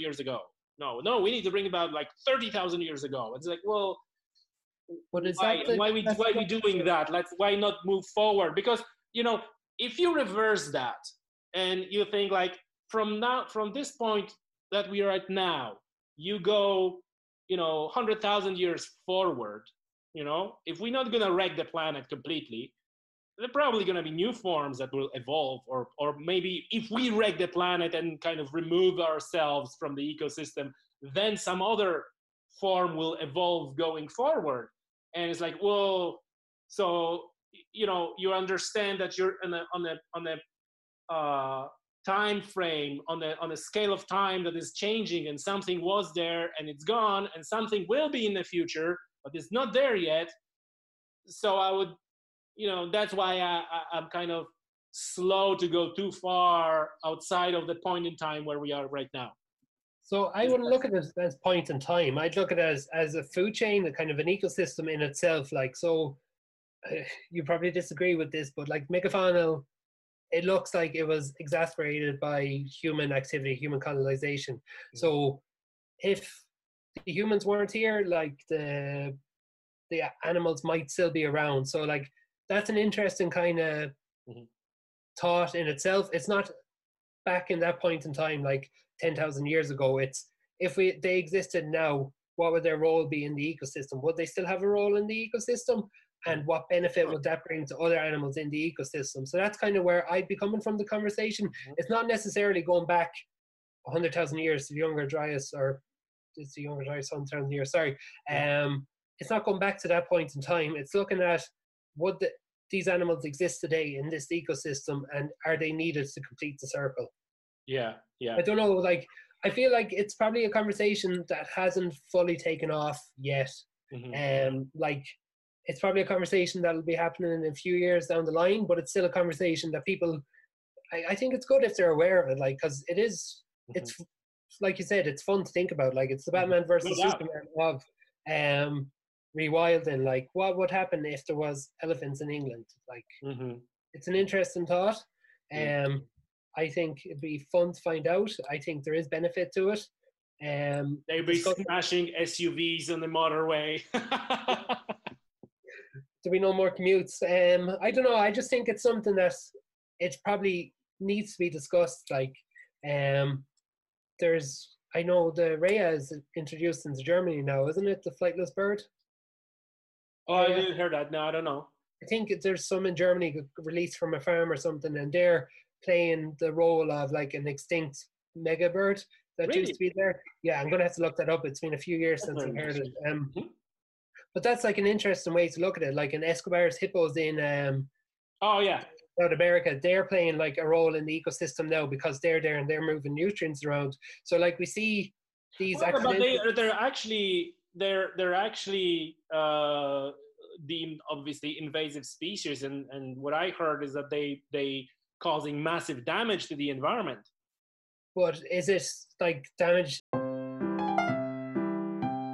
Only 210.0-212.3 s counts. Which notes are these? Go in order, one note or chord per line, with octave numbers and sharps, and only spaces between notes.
C3 C5
E3 G3
G#5
G5
F5
C3 E5
E3 G3
C3 G5